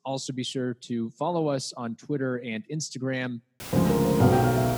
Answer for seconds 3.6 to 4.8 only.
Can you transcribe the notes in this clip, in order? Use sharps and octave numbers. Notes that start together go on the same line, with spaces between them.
D2 C#3 F3 G#3 C5
A#4
C5
B1 B2 F#3 F5
G5
F5
E5